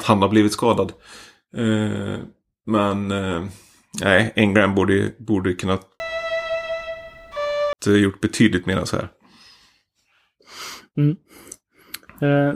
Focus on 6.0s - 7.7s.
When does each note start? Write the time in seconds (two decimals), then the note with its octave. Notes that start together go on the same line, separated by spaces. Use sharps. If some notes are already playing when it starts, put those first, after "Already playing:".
Already playing: E5
7.34 D5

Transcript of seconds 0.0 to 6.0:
han har blivit skadad. Eh, men eh, nej, Engram borde, borde kunnat